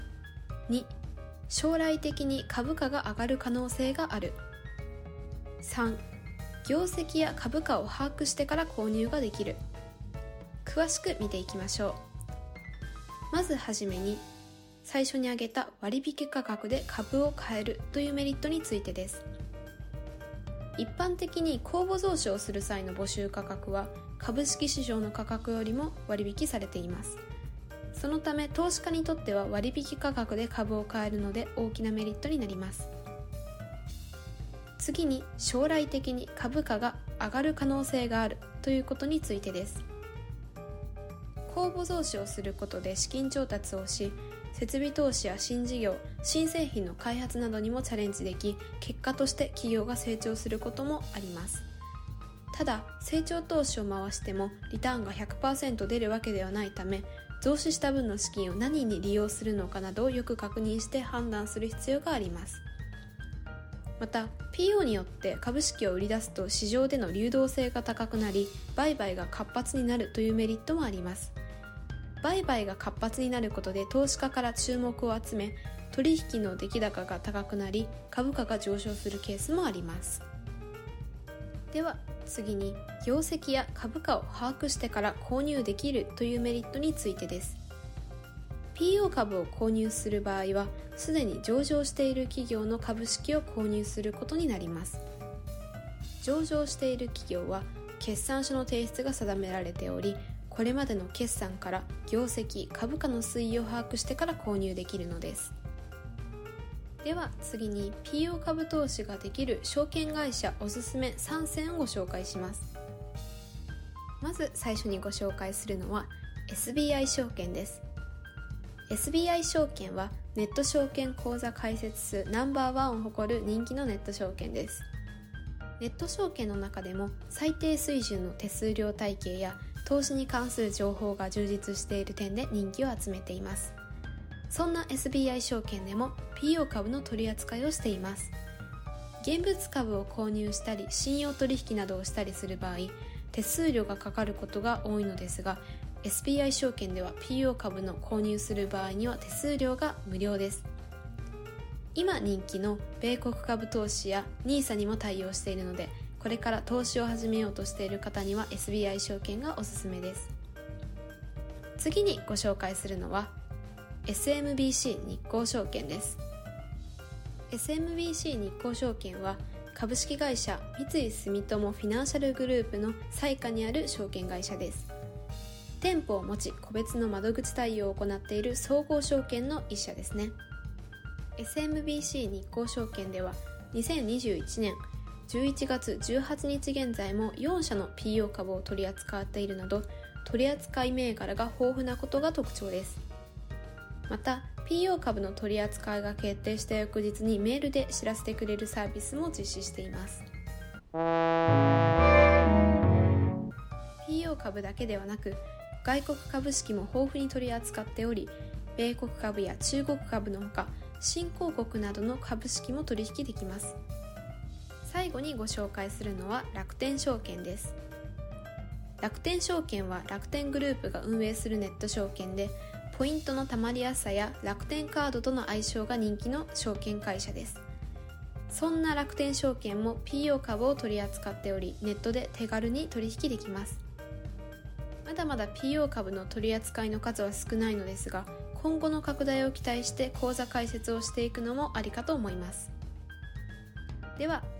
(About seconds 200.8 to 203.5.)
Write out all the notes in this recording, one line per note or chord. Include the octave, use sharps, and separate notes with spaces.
E3
A2 C#3
D#2 C5 D5
G#3 D#4
F#2 A2 C#3 F#3